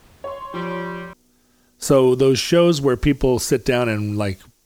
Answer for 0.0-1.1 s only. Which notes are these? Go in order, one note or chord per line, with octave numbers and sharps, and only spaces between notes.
C#5 C6
F3 G3